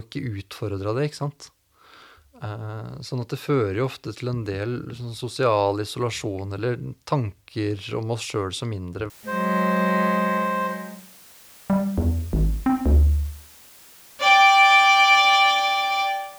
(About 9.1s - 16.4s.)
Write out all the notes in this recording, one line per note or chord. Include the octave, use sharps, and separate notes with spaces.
F#3 G#3 C5
G3
E2
G#1
C4
D2
D5 G5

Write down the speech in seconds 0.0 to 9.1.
ikke utfordra det, ikke sant. Eh, sånn at det fører jo ofte til en del sånn sosial isolasjon eller tanker om oss sjøl som mindre